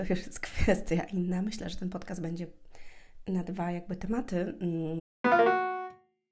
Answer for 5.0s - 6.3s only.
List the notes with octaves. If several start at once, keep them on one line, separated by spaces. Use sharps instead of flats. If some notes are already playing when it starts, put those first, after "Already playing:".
B3
F4
A#3
F#4